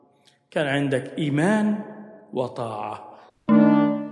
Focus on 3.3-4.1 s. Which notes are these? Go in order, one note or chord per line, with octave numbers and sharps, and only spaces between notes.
D#3 A3 D4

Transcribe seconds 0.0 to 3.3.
كان عندك إيمان وطاعة.